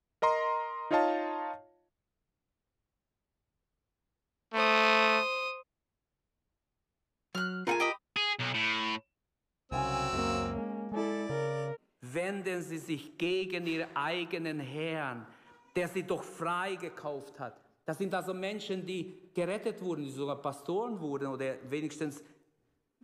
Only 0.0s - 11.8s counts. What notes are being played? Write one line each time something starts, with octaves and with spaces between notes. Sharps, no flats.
A#4 D#5 A#5 C6
D#4 F4 C#5 D#5 F5 A5
A3 C5 D#6
F#3 F6 F#6
A3 F4 G#4 A#4 F#5 G#5
G4 D#5 B5
G#4
B1
A2
C2 C#3 F#3 C4 G#5 E6
C#2 F#2 A#3 C#4
G#3
G#3 E4 A4 D5
C#3 A#4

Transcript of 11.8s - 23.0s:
wenden sie sich gegen ihren eigenen Herrn, der sie doch frei gekauft hat. Das sind also Menschen, die gerettet wurden, die sogar Pastoren wurden oder wenigstens